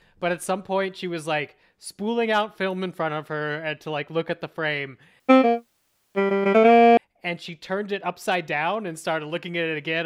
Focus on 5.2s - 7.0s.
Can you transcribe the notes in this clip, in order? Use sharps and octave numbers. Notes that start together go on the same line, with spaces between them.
C4
A#3
G3
G3
G3
A3
A#3